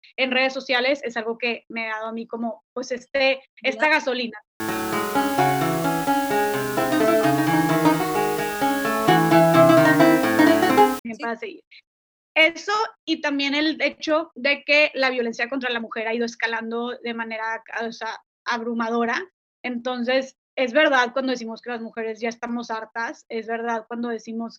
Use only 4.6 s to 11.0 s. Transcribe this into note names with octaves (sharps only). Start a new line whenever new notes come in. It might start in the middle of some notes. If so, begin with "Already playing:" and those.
Already playing: A2
F#3
G#3
C#4
C#3 F#4
E3
C#4
C#4
G#3
C3
C4 E4
D#4
A3
E4
C#3 D#4
D#4
E3
D#4
D#3 E4
D#4
D#3
F#4
G#3
G#3
C#4
A3
E3 F#4
E3 E4
C3 E4
E4
D#3
D#4
C4 E4
A2
D#4
F#3 E4
F#4
C4
G#4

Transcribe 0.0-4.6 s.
en redes sociales es algo que me ha dado a mí como, pues, este, esta gasolina